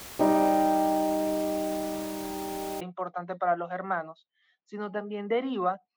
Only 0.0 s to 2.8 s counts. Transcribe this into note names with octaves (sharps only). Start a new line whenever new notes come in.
G3 D#4